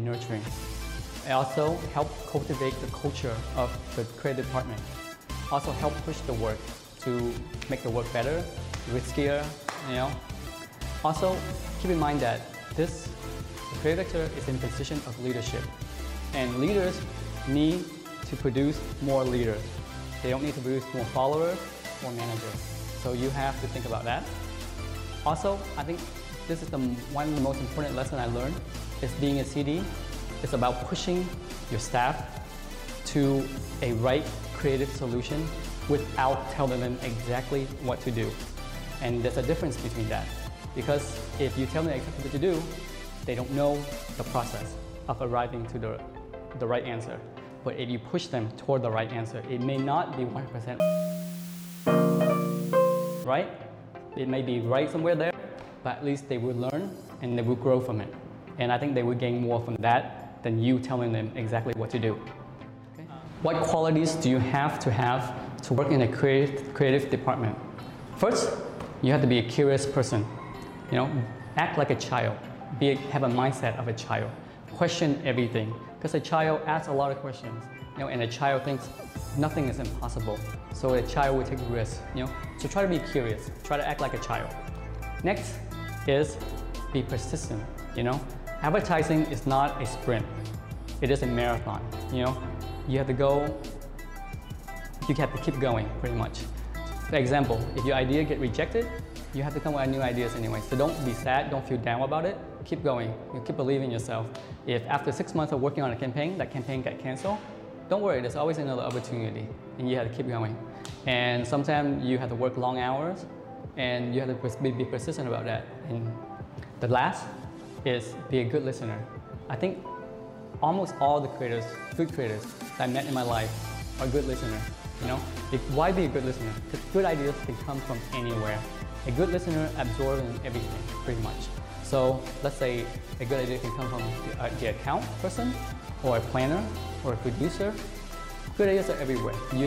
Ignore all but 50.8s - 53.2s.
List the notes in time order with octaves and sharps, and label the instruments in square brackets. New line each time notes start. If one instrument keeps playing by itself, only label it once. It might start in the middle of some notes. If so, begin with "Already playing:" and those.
Already playing: [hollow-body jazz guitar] F3 D#5
D3 F3 A#3 C#4 D#5
D#5
D5
C5